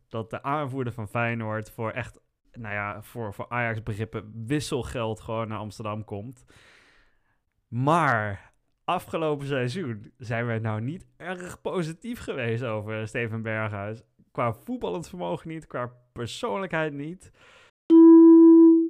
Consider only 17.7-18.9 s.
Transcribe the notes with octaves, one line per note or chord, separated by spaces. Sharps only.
E4